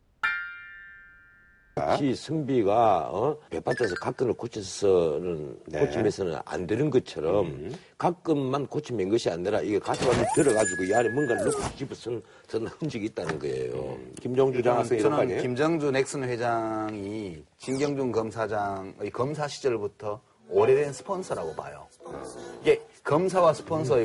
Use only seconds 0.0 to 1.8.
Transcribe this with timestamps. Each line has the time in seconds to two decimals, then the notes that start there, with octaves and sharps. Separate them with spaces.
0.23 F6 G6 A6 A#6 C7 D7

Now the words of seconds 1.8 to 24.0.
마치 승비가 어? 배밭에서 가끔을 고쳐서는 네. 고침해서는 안 되는 것처럼 가끔만 고치면 것이 아니라 이게 가져가서 들어가지고 이 안에 뭔가를 넣고 집어쓴 전 흔적이 있다는 거예요. 김정주 장학생 이런 거 저는 아니에요? 김정주 넥슨 회장이 진경준 검사장의 검사 시절부터 오래된 스폰서라고 봐요. 이게 검사와 스폰서의